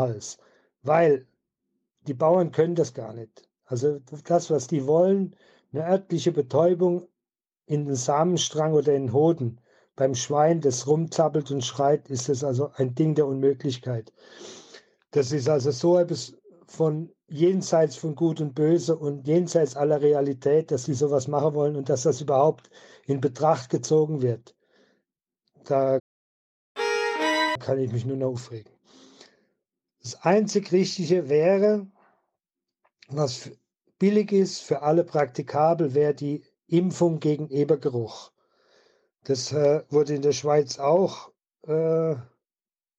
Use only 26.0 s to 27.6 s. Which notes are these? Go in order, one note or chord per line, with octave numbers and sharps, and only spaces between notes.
G#4 A#4
D#4 B5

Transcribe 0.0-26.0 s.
Hals. Weil die Bauern können das gar nicht. Also das, was die wollen, eine örtliche Betäubung in den Samenstrang oder in den Hoden. Beim Schwein, das rumzappelt und schreit, ist das also ein Ding der Unmöglichkeit. Das ist also so etwas von jenseits von Gut und Böse und jenseits aller Realität, dass sie sowas machen wollen und dass das überhaupt in Betracht gezogen wird. Da